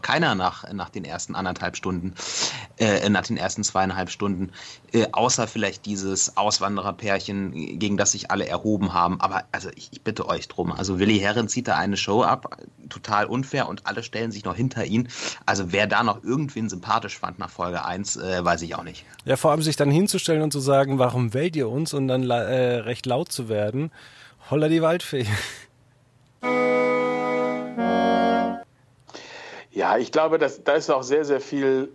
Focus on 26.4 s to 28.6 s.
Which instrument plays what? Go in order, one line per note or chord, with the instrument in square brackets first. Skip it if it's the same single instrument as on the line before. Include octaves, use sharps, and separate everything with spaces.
[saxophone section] D#3 G#3 B3
[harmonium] F#2 F#3 G3 [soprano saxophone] A#3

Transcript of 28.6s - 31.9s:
Ja, ich glaube, dass, da ist auch sehr, sehr viel